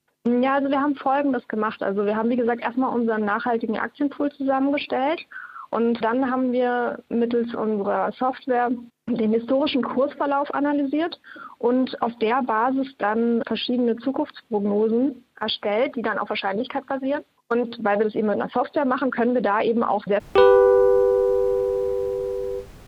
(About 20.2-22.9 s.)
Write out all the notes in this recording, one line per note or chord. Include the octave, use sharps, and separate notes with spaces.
G4 B4